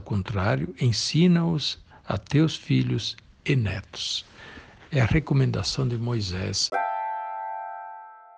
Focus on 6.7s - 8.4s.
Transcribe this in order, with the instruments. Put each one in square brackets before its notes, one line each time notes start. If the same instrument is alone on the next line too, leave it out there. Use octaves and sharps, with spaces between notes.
[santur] E5 F5 G5 A5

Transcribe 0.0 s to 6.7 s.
contrário, ensina-os a teus filhos e netos. É a recomendação de Moisés